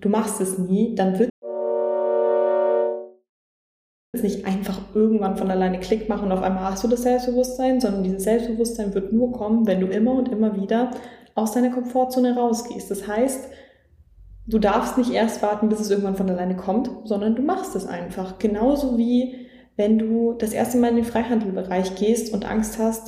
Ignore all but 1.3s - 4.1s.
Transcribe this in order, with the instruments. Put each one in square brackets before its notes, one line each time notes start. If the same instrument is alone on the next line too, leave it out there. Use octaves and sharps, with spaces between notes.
[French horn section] A#3 F#4 A#4 C#5 D5